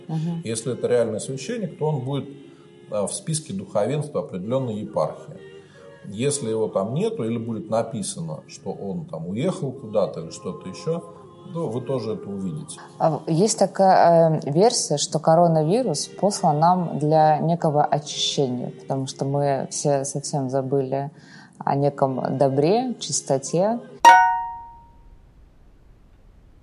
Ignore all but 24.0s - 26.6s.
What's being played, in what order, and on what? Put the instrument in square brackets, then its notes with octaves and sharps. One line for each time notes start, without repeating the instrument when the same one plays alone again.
[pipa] F#5 A#5